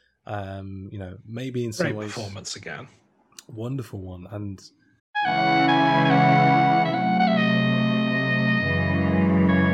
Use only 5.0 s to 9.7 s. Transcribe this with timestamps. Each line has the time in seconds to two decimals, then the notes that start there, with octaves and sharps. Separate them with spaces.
5.15 G#5
5.25 C#3 E3 G#3 C#4 E4 F#5
5.68 G#5
6.04 G#5
6.10 F#5
6.85 E5
6.94 C3 F#3 A3 F#5
7.19 F#5
7.27 E5
7.37 D#5
8.64 F#2 C#3 E3 G#3
9.49 C#5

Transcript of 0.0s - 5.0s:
Um, you know, maybe in some Great ways, performance again. wonderful one and